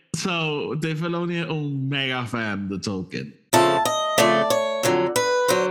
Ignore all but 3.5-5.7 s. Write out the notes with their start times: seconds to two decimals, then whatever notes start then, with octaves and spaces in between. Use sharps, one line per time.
3.53 F2 C#3 F3 A3 A5
3.85 D#5
4.18 F2 C#3 F3 A3 D5
4.50 C#5
4.83 F2 D3 F#3
5.16 B4
5.48 D3 F#3 C5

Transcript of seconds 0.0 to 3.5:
so, Dave Filoni es un mega fan de Tolkien.